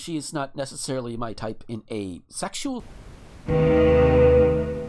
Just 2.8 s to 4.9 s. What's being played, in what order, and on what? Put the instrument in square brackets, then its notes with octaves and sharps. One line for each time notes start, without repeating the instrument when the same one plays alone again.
[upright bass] D#2 [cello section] C3 D#3 A3 [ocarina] B4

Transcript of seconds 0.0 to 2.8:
she is not necessarily my type in a sexual